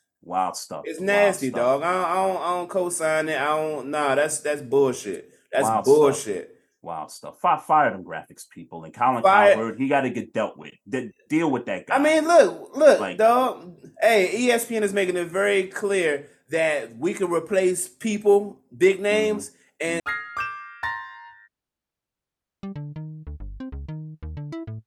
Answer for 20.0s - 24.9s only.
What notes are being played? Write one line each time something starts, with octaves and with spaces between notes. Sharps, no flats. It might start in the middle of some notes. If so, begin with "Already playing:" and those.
D#6 F6 G#6 A#6 C7
D6 G6 E7
A#5 C6 A6 A#6
G3
D3
D#3
D2
G1
C4
C#2
D#3
D#2
D3
E4
A2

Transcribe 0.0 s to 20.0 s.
Wild stuff. It's nasty, stuff. dog. I don't, I don't, I don't co-sign it. I don't. Nah, that's that's bullshit. That's Wild stuff. bullshit. Wild stuff. Fire, fire them graphics people and Colin Fire- Cowherd. He got to get dealt with. De- deal with that guy. I mean, look, look, Like- dog. Hey, ESPN is making it very clear that we can replace people, big names, and,